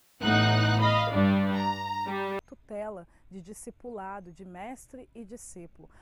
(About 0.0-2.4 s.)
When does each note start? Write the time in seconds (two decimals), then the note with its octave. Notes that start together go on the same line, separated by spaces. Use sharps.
0.23 A1 A2 B3 D#4 F#5 F#6
0.81 D#5 F5 B5
1.12 G2 G3 D4
1.56 A#5
2.07 G3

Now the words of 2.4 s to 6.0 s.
tutela, de discipulado, de mestre e discípulo.